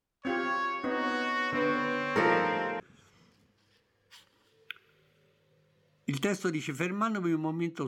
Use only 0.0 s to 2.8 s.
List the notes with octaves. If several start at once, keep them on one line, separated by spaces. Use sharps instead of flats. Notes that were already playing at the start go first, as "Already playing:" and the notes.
C4 F4 G4 C#5 C#6
B3 C4 D#4 F#4 C#5
D3 B3 C4 B4 C#5
F3 G3 A3 D#4 A4 A#4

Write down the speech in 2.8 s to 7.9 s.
Il testo dice: Fermandomi un momento